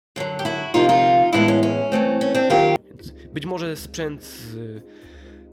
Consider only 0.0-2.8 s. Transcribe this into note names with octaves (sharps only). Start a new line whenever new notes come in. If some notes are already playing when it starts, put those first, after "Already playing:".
F#2 D3 F#3
G4
E4 F#4
D2 C3 F3 A#3 D#4 F4
D#4 F4
A2 E3 G#3 B3 D4 E4
C#4
C#4
G2 E3 A3 C4
C#4
C4 D4
D#3 F#3 A#3 F4 G4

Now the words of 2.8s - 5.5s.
Więc być może sprzęt